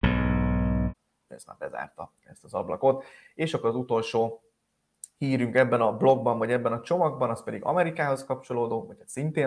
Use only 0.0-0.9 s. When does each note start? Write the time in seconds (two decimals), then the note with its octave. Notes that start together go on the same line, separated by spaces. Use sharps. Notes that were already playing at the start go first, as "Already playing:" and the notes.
0.03 B1 G#2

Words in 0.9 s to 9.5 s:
ez már bezárta ezt az ablakot. És akkor az utolsó hírünk ebben a blogban, vagy ebben a csomagban, az pedig Amerikához kapcsolódó, vagy hát szintén